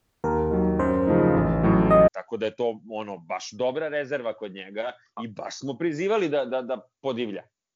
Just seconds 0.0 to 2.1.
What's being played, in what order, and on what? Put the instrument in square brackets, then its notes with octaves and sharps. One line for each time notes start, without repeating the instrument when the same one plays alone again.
[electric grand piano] D#2 [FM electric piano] A#4
[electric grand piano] D#3 F#3
[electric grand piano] F#2 [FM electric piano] C5
[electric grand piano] C#3 F3 A3 D#4
A1
A2 F#3
[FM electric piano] D#5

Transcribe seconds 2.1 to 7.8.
Tako da je to ono baš dobra rezerva kod njega i baš smo prizivali da, da, da podivlja.